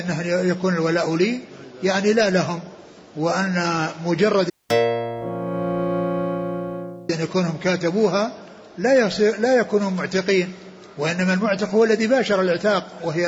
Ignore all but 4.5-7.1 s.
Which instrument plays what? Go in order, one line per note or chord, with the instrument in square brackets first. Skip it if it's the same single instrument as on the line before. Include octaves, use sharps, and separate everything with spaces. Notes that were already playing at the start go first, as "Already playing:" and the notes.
[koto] A#2 E5
[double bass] F3 C#4